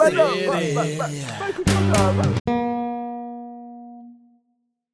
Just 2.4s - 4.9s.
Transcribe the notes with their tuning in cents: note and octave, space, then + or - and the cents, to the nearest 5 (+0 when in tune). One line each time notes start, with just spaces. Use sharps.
A#3 +45